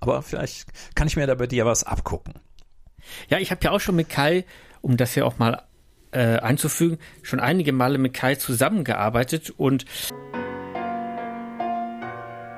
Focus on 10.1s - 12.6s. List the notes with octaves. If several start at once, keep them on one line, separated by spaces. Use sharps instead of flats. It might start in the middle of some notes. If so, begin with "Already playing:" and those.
Already playing: C#3 B3
F#2 B3 B4
A#3 F4 F5
A#3
A#3 F4 F5
A#2 F#4 F#5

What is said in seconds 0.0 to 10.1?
Aber vielleicht kann ich mir da bei dir was abgucken. Ja, ich habe ja auch schon mit Kai, um das ja auch mal äh, einzufügen, schon einige Male mit Kai zusammengearbeitet und